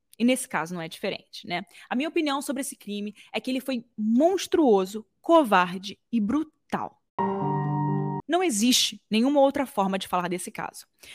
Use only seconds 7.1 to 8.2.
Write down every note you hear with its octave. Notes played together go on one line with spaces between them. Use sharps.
G3 A#5
D3
D3
G3